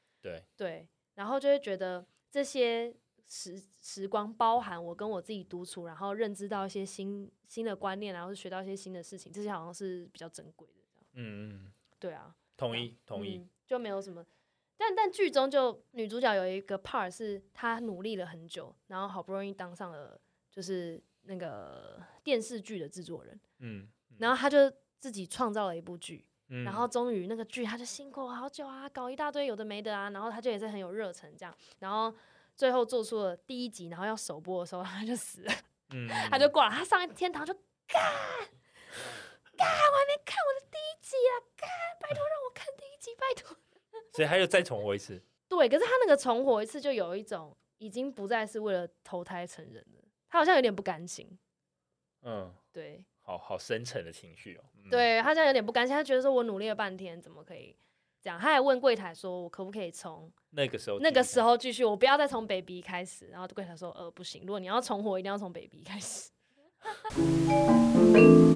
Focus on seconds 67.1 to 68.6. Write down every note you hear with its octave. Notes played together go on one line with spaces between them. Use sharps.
C#3 E3
D5 G#5
A#3 D#4
F3 A3
E3 C4 D4 A4 A#4 D#5